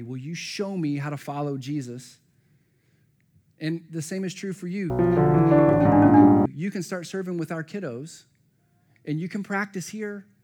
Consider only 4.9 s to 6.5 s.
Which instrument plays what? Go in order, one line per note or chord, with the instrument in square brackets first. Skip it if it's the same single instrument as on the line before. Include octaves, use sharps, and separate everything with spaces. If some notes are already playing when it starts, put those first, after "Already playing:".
Already playing: [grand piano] B1
F3
D3
E3
D4
[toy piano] G4
[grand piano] A1 [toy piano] F#4
[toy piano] C#4
[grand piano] G#2
[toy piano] D4
[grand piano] A#2 [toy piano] C#4
[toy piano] D4
[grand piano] G3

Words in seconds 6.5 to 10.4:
You can start serving with our kiddos, and you can practice here